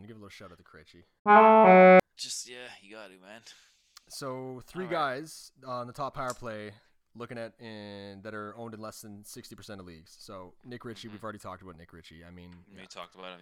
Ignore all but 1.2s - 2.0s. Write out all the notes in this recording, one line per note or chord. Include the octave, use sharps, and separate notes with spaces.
G#3
A3
F#3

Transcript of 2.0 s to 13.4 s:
Just yeah, you got to man. So three guys on the top power play looking at in that are owned in less than 60% of leagues. So Nick Ritchie, mm-hmm. we've already talked about Nick Ritchie. I mean, we yeah. talked about him.